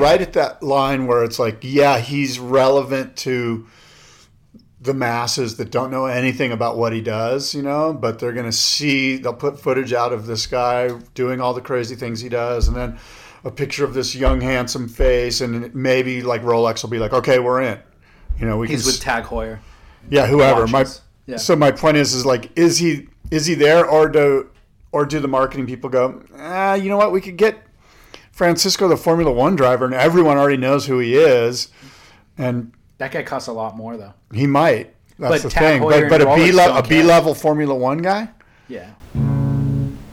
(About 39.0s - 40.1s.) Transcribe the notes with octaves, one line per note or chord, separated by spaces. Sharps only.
C#2 A2 C#3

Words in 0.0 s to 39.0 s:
right at that line where it's like, yeah, he's relevant to the masses that don't know anything about what he does, you know, but they're going to see, they'll put footage out of this guy doing all the crazy things he does, and then a picture of this young, handsome face, and maybe like Rolex will be like, okay, we're in. You know, we He's can with Tag Heuer. Yeah, whoever. My. Yeah. so my point is is like is he is he there or do or do the marketing people go, ah, you know what, we could get Francisco the Formula One driver and everyone already knows who he is and That guy costs a lot more though. he might. That's But the Tag thing. Heuer But but a B level a B level Formula One guy? Yeah.